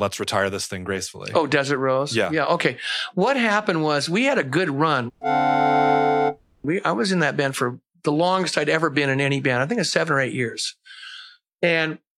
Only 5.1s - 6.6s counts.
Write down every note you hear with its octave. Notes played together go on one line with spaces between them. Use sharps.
D3 C4 A4 F5 F#5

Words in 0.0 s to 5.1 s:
"Let's retire this thing gracefully." Oh, Desert Rose. Yeah. Yeah. Okay. What happened was we had a good run.